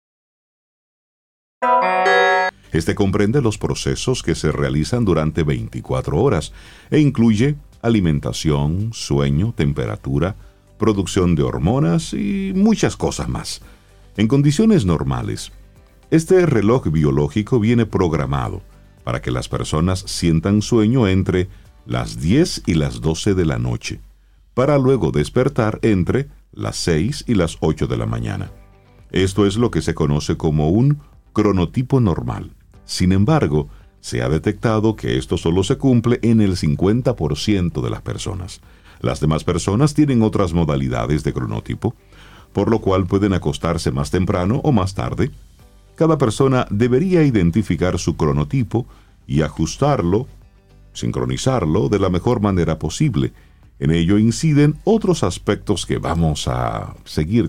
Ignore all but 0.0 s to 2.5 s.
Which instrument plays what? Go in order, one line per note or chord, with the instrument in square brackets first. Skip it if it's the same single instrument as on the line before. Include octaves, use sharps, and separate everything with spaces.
[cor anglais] B3 [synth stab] C5 E5 F6
[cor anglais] F#3 [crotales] C7
[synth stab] G4 B4 [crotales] F6 G#6 B6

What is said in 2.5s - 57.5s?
Este comprende los procesos que se realizan durante 24 horas e incluye alimentación, sueño, temperatura, producción de hormonas y muchas cosas más. En condiciones normales, este reloj biológico viene programado para que las personas sientan sueño entre las 10 y las 12 de la noche, para luego despertar entre las 6 y las 8 de la mañana. Esto es lo que se conoce como un cronotipo normal. Sin embargo, se ha detectado que esto solo se cumple en el 50% de las personas. Las demás personas tienen otras modalidades de cronotipo, por lo cual pueden acostarse más temprano o más tarde. Cada persona debería identificar su cronotipo y ajustarlo, sincronizarlo de la mejor manera posible. En ello inciden otros aspectos que vamos a seguir